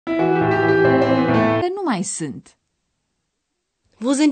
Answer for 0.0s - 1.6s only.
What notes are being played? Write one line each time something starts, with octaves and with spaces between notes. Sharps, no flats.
E4
E3 F#4
G4
A2
G4
E3
G4
A2 C4
E3 C4
B3
A2
A3